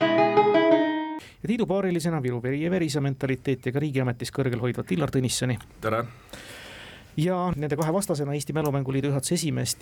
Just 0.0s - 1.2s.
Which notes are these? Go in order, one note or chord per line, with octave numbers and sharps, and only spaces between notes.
B2 G#3 E4
G#4
G#4
E4
D#4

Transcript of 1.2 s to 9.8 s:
ja Tiidu paarilisena Viru veri ja verisa mentaliteetiga riigiametis kõrgel hoidvat Illar Tõnissoni. tere! Ja nende kahe vastasena Eesti Mälumänguliidu juhatuse esimeest